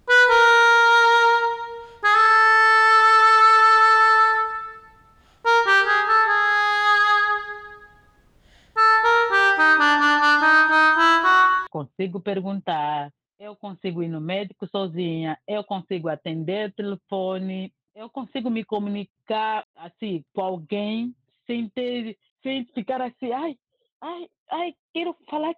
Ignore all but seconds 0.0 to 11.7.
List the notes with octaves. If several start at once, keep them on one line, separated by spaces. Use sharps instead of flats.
B4
A#4
G#4
A4
A#4
G4
G#4
A4
G#4
A4
A#4
G4
D#4
D4
D4
D4
D#4
D#4
E4
F#4